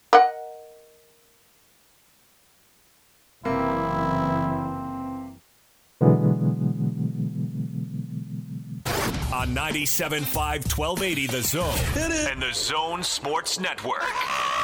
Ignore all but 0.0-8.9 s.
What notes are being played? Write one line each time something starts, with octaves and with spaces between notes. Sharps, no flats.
A#4 D#5 F#5
F#1 C3 E3 A#3 C4 E4
B2 D3 E3 F#3 G#3 B3